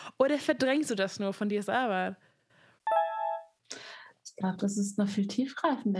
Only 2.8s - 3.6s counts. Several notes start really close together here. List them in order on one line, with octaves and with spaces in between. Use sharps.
A5 E5 G#5